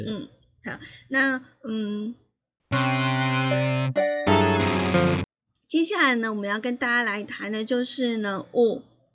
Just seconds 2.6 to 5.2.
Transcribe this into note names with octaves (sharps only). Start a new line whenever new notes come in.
C3 C#4 G5 C6 F#6
D5
D4 D5 F#5 A#6
G2 F#3 E4 G#4 A4 A#5
F#2 C4
D3 F3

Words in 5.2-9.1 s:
接下来呢，我们要跟大家来谈的就是呢，哦，